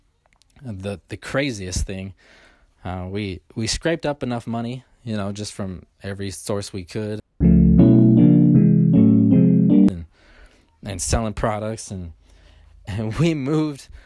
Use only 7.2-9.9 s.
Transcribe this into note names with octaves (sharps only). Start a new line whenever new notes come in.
C#2 C#3 F3 A3
B2 F#3 A3 C#4 E4
C#3 F3 A#3 D4
C3 E3 G#3
A2 F#3 A3 C#4
C3 F3 G#3 C4
G3 A#3 D4